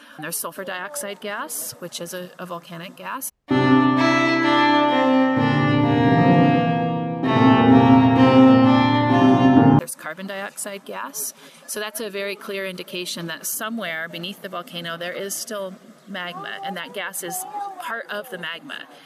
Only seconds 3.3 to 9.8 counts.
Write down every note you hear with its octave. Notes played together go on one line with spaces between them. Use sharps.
C3 D4
E4
D4
C4
A#2 D3 D4
C3
A#2
C3 A#3
C3
C3 E3
D3 F3
C3 E3
C3 A3
A#2
C3
A#2
C3 A#3
C3 C4
A#2
D4
C3 F4
C3
C3
C3
A#2 D3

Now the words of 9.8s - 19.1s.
There's carbon dioxide gas. So that's a very clear indication that somewhere beneath the volcano there is still magma, and that gas is part of the magma,